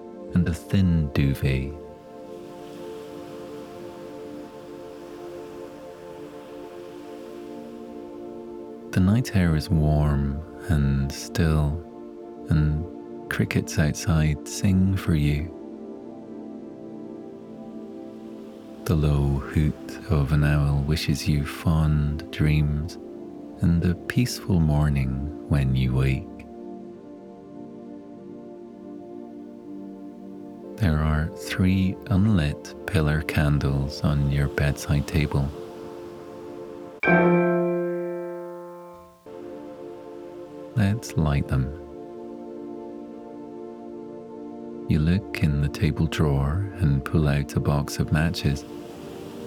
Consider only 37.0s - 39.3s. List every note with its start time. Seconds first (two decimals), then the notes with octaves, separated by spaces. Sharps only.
37.03 F3 E5 G6 D7